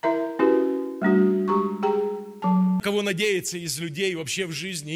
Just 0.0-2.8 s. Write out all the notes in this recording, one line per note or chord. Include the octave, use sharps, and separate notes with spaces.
E4 A#4 E5 A#5
C#4 E4 F#4 G4 B4
G3 A3 D4 F#4
G#3 G4 A#5 C#6
G4 G#4 G5 A#5
F#3 A5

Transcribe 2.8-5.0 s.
кого надеяться из людей вообще в жизни